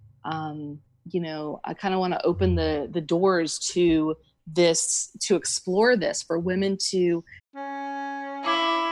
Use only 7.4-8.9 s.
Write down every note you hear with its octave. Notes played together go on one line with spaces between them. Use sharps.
C#4
E4 A5 D6 G#6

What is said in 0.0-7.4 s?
um you know i kind of want to open the the doors to this to explore this for women to